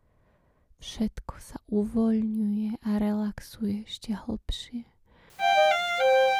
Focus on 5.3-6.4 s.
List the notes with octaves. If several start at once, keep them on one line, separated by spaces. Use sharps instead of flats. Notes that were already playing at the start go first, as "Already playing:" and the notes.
F5 G5
D#5
F5
C5 G5